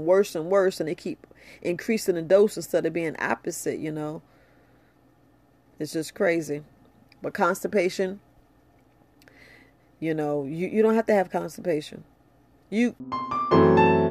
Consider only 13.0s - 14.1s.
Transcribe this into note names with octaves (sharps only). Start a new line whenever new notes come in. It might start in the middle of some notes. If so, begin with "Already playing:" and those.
Already playing: C3 B3
C6
D6
F#2 E3 A3 C4 C6
A5